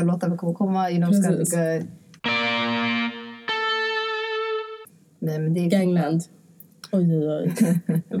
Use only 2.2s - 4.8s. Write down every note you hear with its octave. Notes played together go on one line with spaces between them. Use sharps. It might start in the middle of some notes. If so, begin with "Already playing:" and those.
A#3 D5
A4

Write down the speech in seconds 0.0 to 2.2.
låtar som kommer komma, you know it's gonna be Precis. good.